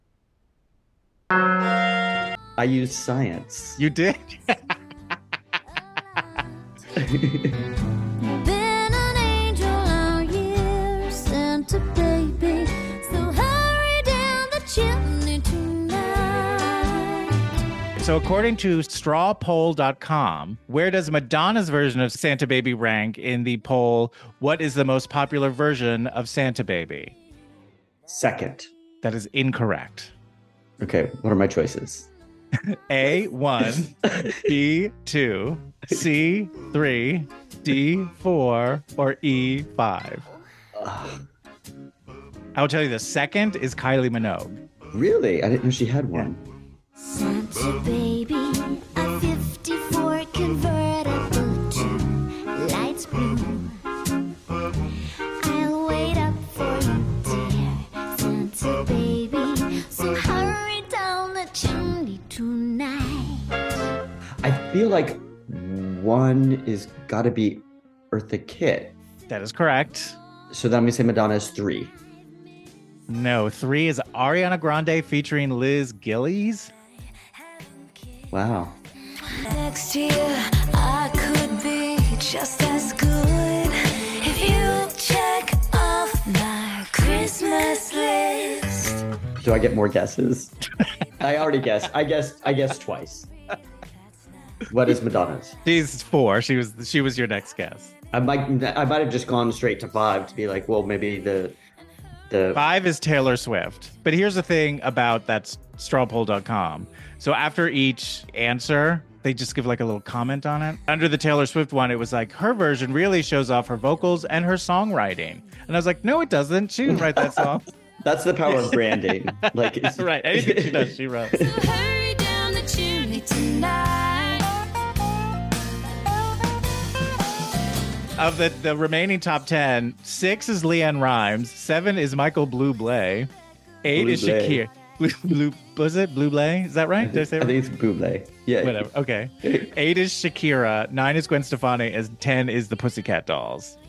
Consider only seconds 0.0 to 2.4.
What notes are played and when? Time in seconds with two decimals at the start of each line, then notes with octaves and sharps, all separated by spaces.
1.30 F#3 C5
1.60 A#4 F5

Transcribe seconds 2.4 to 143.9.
I used science. You did. so, according to strawpoll.com, where does Madonna's version of Santa Baby rank in the poll? What is the most popular version of Santa Baby? Second. That is incorrect. Okay, what are my choices? A one, B two, C three, D four, or E five. I will tell you the second is Kylie Minogue. Really? I didn't know she had one. Santa baby, a 54 convertible to lights blue. I'll wait up for you, dear Santa baby. So hurry down the chimney tonight. I feel like one is got to be Eartha Kitt. That is correct. So then I'm gonna say Madonna's three. No, three is Ariana Grande featuring Liz Gillies. Wow. Next year, I could be just as good if you check off my Christmas list. Do I get more guesses? I already guessed. I guessed. I guessed twice. What is Madonna's? She's four. She was she was your next guess. I might. I might have just gone straight to five to be like, well, maybe the the Five is Taylor Swift. But here's the thing about that strawpoll.com. So after each answer, they just give like a little comment on it. Under the Taylor Swift one, it was like her version really shows off her vocals and her songwriting. And I was like, no, it doesn't. She didn't write that song. That's the power of branding. Like, it's, right. Anything she does, she wrote. Of the, the remaining top 10, six is LeAnn Rimes, seven is Michael Bublé, eight is Bublé. Shakira. Blue, blue, was it Bublé? Is that right? Did I say I right? think it's Buble. Yeah. Whatever. Okay. Eight is Shakira. Nine is Gwen Stefani. As ten is the Pussycat Dolls.